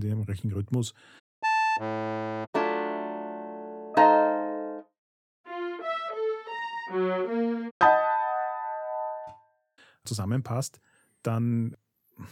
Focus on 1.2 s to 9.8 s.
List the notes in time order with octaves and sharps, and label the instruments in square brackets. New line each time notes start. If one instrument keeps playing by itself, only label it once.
[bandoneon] A5
A2
[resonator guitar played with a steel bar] F#3 A3 D4 F4
G#3 D#4 A4 C5 D#5 F5
[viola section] F4
E5
A4
A#5
F#3
A#3
[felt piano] D#5 F#5 A5 B5 D#6 G6